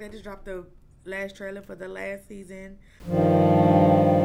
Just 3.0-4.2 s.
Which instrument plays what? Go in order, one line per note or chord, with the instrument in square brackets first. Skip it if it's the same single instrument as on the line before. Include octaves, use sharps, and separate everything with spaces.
[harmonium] G2 D#3 F3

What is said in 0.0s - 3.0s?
They just dropped the last trailer for the last season.